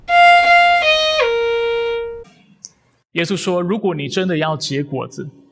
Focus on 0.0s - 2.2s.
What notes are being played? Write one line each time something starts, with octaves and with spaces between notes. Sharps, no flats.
F5
F5
D#5
A#4